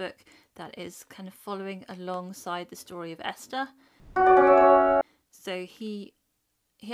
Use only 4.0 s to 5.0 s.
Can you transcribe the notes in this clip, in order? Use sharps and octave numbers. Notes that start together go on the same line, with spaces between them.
F#4
D5
C#4
E5
C#5